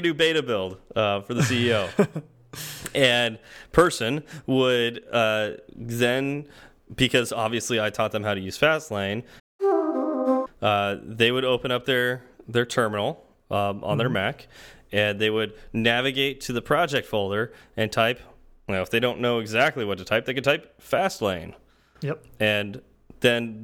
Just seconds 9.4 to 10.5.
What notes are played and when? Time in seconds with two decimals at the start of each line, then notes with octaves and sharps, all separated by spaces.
9.61 G4
9.72 E4
9.82 D#4
9.93 C4
10.03 D#4
10.14 C4
10.25 C4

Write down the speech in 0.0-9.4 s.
a new beta build uh, for the CEO. and person would uh, then, because obviously I taught them how to use Fastlane,